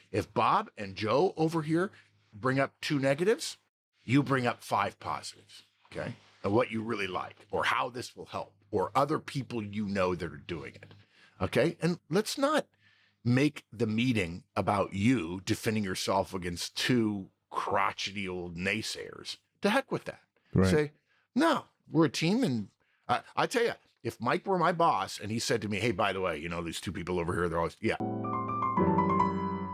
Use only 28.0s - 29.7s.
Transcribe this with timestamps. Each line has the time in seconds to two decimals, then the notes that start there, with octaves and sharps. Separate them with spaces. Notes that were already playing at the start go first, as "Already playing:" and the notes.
Already playing: A2 G3 C4 E4 F#5
28.24 D6
28.33 C6
28.48 D6
28.62 C6
28.77 F#2 E3 G3 B5
28.87 A5
28.98 B5
29.09 C6
29.20 B5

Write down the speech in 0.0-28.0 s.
if Bob and Joe over here bring up two negatives, you bring up five positives. Okay. And what you really like or how this will help or other people you know that are doing it. Okay. And let's not make the meeting about you defending yourself against two crotchety old naysayers. To heck with that. Right. Say, no, we're a team. And I, I tell you, if Mike were my boss and he said to me, Hey, by the way, you know, these two people over here, they're always, yeah,